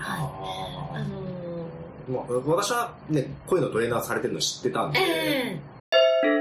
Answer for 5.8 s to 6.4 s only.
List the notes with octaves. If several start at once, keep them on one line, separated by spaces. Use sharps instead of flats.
C5 E5
D4 A4